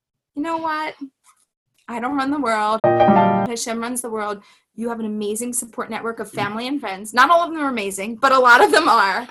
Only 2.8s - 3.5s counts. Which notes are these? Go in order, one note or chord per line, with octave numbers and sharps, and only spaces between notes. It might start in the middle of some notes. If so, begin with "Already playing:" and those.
A#2 D#5 G5
D#5 G5
G3
F5 A5